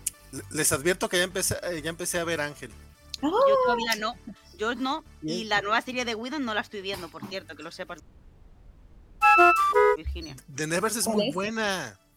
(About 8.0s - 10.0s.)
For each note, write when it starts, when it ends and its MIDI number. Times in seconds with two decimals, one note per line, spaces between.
9.22 9.34 80
9.22 9.58 88
9.38 9.50 65
9.57 9.72 86
9.74 9.91 68
9.74 9.92 71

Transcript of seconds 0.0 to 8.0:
Le- Les advierto que ya empecé, eh, ya empecé a ver Ángel. Yo todavía no. Yo no. Y la nueva serie de Whedon no la estoy viendo, por cierto, que lo sepas,